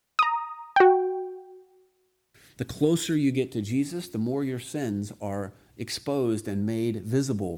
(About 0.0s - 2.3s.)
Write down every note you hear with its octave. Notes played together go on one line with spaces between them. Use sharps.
A#5 D#6
F#4 G5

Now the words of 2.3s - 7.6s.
The closer you get to Jesus, the more your sins are exposed and made visible